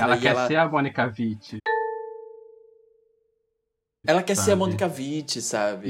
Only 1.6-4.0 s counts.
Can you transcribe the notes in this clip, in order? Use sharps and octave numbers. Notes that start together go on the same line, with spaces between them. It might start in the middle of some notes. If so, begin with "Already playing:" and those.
A4 A#4 A5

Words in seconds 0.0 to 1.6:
Ela e quer ela, ser a Mônica Witt.